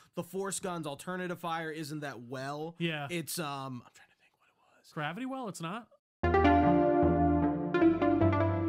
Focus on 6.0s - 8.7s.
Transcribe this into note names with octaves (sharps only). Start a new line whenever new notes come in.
E2 F4
G4
D4 F4
D3 F3
E2
D3 F3
F4
G1 E4
D4 F4
G2 F3 E4
D4
E4